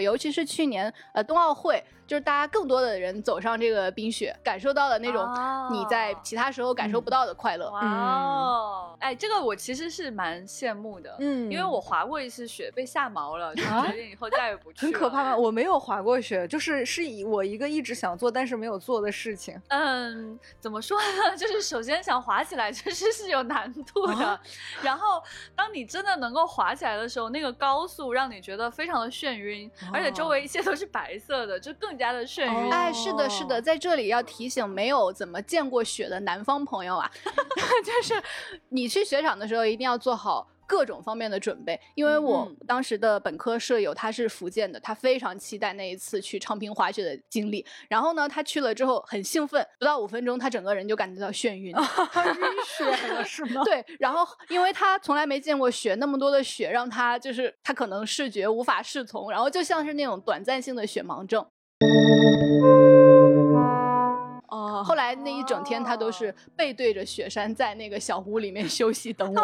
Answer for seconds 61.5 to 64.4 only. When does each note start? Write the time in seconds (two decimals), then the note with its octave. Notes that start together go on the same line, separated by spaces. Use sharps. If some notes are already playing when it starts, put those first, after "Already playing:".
61.81 D3 A3 A#6
62.41 D3
62.63 C5
63.52 B3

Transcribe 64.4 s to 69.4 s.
哦。后来那一整天他都是背对着雪山，在那个小屋里面休息，等我们。